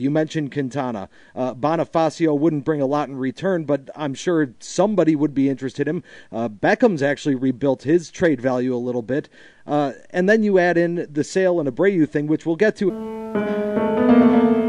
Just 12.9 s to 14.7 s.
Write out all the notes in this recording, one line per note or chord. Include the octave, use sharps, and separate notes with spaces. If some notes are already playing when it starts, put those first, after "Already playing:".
Already playing: A3
G#3
A3
B3
A#3
A3
A#3